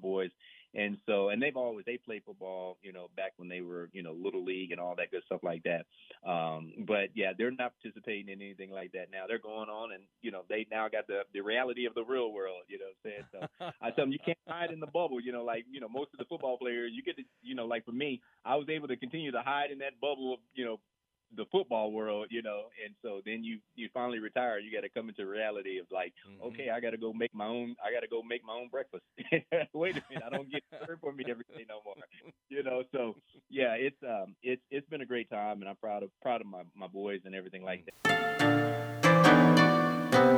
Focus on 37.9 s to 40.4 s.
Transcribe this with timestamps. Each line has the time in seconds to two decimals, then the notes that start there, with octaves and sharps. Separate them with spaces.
38.05 A4 F5
38.39 A#2 D3 F5
39.03 E3 E4 C5 D5
39.24 D3 E3 B3 D#4 C#5 G5
39.57 F#4 D5
40.12 C3 B3 C4